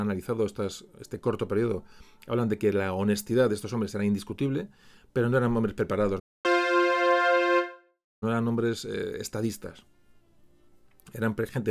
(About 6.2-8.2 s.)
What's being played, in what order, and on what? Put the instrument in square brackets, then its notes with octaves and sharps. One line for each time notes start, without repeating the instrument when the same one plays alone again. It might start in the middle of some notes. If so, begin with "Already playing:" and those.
[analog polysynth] F4 C5